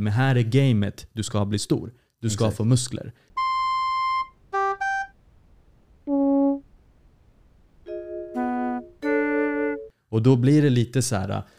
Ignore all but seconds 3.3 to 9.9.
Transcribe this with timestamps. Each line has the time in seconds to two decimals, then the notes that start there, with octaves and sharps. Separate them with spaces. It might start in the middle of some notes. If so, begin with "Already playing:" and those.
3.37 C6
4.53 G4
4.81 G5
6.08 C#4
7.86 F4 G#4 D#5
8.35 B3
9.03 D4 A4 C#5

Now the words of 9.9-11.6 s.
Och då blir det lite så här,